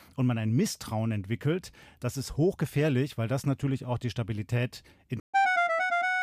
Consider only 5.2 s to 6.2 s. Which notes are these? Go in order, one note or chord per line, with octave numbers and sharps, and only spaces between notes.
G5
F#5
F5
E5
F#5
F5
F#5